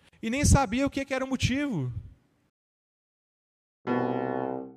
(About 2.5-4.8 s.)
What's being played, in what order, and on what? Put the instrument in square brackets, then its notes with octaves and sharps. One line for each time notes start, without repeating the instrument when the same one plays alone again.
[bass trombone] C2 [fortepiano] B2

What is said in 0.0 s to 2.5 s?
e nem sabia o que, que era o motivo.